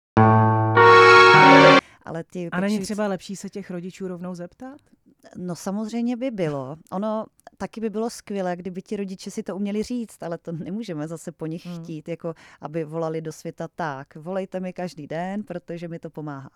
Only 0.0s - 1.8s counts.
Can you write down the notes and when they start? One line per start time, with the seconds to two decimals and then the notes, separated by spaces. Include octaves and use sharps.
0.17 A2
0.77 F#4 A#4 G#5 C#6 E6
1.34 D#3 G3 C#4 F#4 C5 D5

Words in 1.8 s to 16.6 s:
Ale ty A není třeba lepší se těch rodičů rovnou zeptat? No samozřejmě by bylo. Ono taky by bylo skvělé, kdyby ti rodiče si to uměli říct, ale to nemůžeme zase po nich hmm. chtít, jako aby volali do světa tak, volejte mi každý den, protože mi to pomáhá.